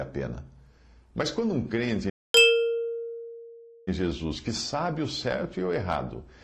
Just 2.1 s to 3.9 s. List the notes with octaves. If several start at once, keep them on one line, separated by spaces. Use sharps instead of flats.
A#4 E7